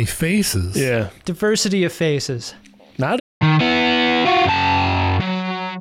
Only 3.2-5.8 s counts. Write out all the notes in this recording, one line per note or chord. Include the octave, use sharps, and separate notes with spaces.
D#3
B3 E4
F4 F#4
F#2 A5
F#3